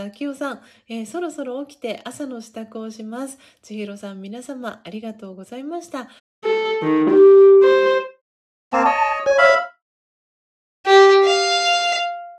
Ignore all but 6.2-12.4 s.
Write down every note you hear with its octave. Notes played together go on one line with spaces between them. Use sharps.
A4
D#3
G4
C5
A#3 C4 A5
C#5 D#5
C#5 G#5
E5 F5 B5
G4
F5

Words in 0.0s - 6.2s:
秋代さん、えー、そろそろ起きて朝の支度をします。千尋さん、皆様、ありがとうございました。